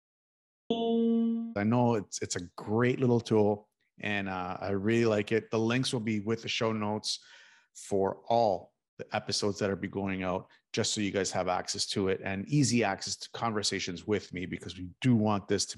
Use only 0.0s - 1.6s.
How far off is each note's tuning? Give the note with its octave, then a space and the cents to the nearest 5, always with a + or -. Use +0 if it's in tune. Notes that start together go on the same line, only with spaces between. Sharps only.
A#3 -25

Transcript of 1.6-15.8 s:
i know it's it's a great little tool and uh, i really like it the links will be with the show notes for all the episodes that are be going out just so you guys have access to it and easy access to conversations with me because we do want this to